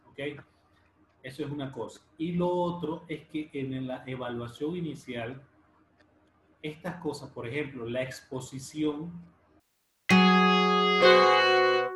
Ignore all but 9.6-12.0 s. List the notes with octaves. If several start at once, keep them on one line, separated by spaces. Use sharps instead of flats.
F#3 G#4
B2 F#4 C5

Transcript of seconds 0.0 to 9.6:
¿Ok? Eso es una cosa. Y lo otro es que en la evaluación inicial, estas cosas, por ejemplo, la exposición,